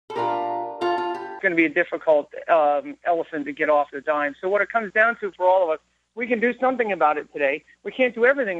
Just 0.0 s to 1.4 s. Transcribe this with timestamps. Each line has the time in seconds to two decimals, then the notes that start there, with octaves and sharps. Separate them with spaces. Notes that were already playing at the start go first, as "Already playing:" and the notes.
0.10 A4
0.15 A#2 A3 D4 F4 G4 A#4
0.81 F4 A4
0.98 F4
1.14 G4